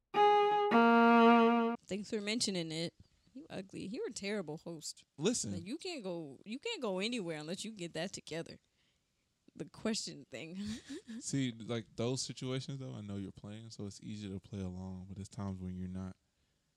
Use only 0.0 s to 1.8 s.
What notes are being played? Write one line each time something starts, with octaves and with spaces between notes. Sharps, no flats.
G#4
A#3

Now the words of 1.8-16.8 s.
Thanks for mentioning it. You ugly. You're a terrible host. Listen, Like, you can't go. You can't go anywhere unless you get that together. The question thing. see, like those situations though, I know you're playing, so it's easier to play along. But there's times when you're not